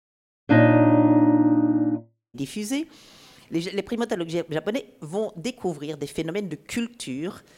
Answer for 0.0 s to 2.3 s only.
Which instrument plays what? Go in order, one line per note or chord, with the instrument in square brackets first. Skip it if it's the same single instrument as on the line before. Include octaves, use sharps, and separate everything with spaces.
[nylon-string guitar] A#2 D4 D#4 C#5 D#5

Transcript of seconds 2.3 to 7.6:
diffusée. Les, les, primatologues japonais vont découvrir des phénomènes de culture